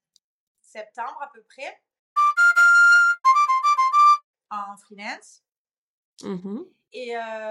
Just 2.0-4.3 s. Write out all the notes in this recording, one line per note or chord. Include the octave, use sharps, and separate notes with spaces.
D6
F6
F6
C6
D6
C6
D6
C6
D6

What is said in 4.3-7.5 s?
en freelance. Mm-hmm. Et,